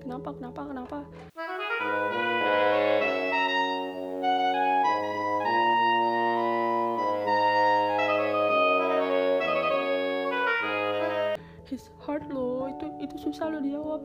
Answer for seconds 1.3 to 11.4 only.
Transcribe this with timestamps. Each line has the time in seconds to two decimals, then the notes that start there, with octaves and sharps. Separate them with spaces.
1.38 E4
1.48 F#4
1.59 G#4
1.70 A#4
1.80 G#2 B4
2.10 A#2 B4
2.40 G#2
2.71 C#5
3.01 F#2 E5
3.32 F#2 A#5
3.47 A#5
3.93 F#2
4.23 F#5
4.38 F#5
4.54 G#5
4.84 G#2 B5
5.03 B5
5.14 G#2
5.40 G#5
5.45 A#2 A#5
5.75 A#2
6.06 A#5
6.36 B5
6.97 G#2 B5
7.27 G#2 A#5
7.88 G#5
7.98 E5
8.08 D#5
8.18 C#5
8.34 D#5
8.49 F#2 D#5
8.80 E4
8.89 D#4
9.00 C#5
9.10 C#5
9.40 E2 E5
9.47 D#5
9.55 C#5
9.62 D#5
9.70 F#2 C#5
10.25 C#5
10.31 B4
10.46 A#4
10.61 G#2 G#4
10.92 D#4
11.00 E4
11.09 D#4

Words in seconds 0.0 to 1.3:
Kenapa kenapa kenapa?